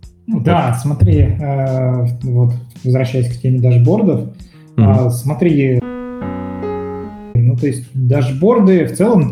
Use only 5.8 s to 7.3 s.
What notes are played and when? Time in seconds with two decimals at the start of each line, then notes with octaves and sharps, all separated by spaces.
5.82 B3
6.21 F#2
6.62 G#4
7.03 G#3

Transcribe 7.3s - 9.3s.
ну то есть дашборды в целом